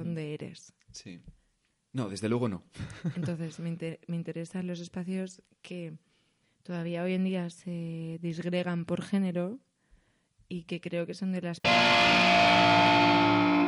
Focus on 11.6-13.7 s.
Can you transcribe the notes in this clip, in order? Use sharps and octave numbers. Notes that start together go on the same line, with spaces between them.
D4 F4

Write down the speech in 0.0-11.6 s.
dónde eres. Sí. No, desde luego no. Entonces, me, inter- me interesan los espacios que todavía hoy en día se disgregan por género y que creo que son de las